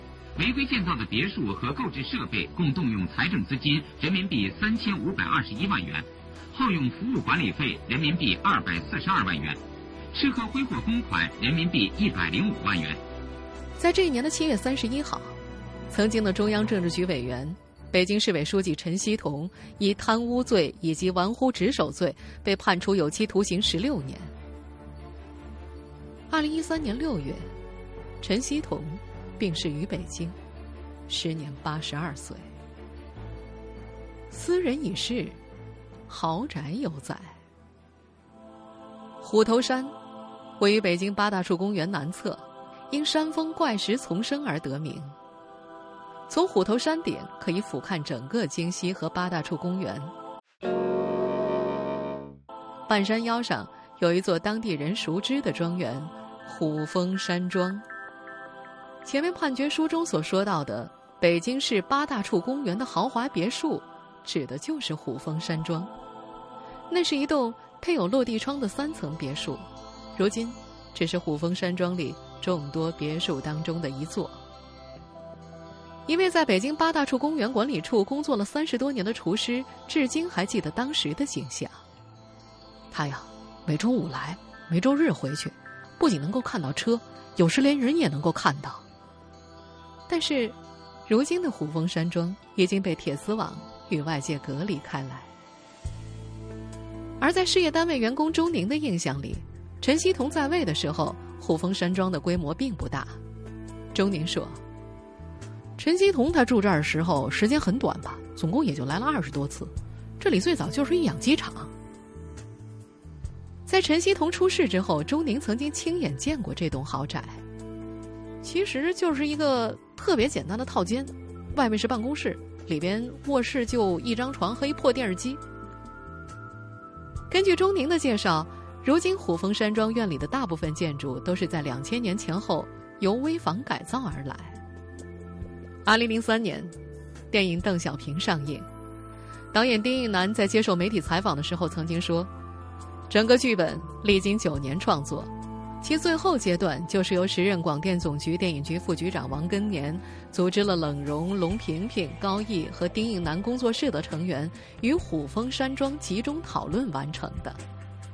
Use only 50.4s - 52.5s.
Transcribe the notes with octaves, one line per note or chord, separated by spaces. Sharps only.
C#2 F#3 A#3 F#4 D#5